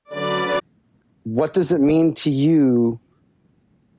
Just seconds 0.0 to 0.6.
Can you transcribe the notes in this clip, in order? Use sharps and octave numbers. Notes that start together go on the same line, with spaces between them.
D3 F#3 C#4 B4 D5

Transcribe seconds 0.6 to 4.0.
what does it mean to you?